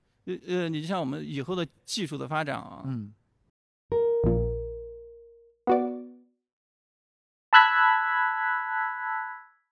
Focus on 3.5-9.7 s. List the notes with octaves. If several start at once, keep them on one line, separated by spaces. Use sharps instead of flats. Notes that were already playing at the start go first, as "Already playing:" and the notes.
A#4
A#1 A#2
B3 F#4 D5
A5 B5 E6 F#6 G#6 B6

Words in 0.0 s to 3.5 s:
呃呃，你就像我们以后的技术的发展啊，嗯